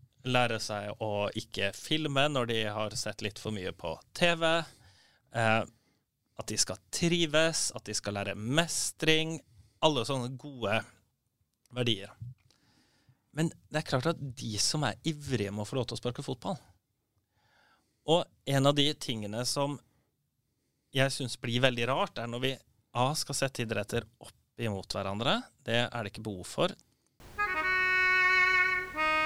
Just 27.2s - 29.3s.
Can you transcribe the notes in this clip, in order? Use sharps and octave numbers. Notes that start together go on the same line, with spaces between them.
G#4
F#4
D#4
F#4
D#4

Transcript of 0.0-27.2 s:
lære seg å ikke filme når de har sett litt for mye på TV, eh, at de skal trives, at de skal lære mestring, alle sånne gode verdier. Men det er klart at de som er ivrige må få lov til å sparke fotball, og en av de tingene som jeg syns blir veldig rart, er når vi A skal sette idretter opp imot hverandre. Det er det ikke behov for.